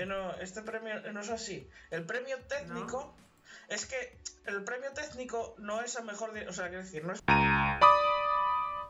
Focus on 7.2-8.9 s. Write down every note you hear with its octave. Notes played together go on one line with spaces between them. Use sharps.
C#2 A#5 D#7
D5 B5 D6 D#6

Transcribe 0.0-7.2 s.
eh, no, este premio no es así. El premio técnico es que el premio técnico no es a mejor, o sea, quiero decir, no es